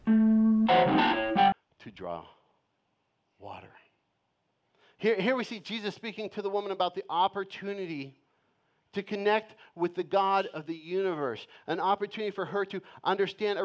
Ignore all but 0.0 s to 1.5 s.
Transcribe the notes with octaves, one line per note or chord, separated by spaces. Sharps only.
A3
E2 F#3 C5 E5 F#5 A#5
C#3 F#3 G3 C4 D#4
A#3 B3 F4 G5 A5 A#5
E4 C#5
G3 F#5 G5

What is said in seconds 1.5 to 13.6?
to draw water. Here, here we see Jesus speaking to the woman about the opportunity to connect with the God of the universe, an opportunity for her to understand a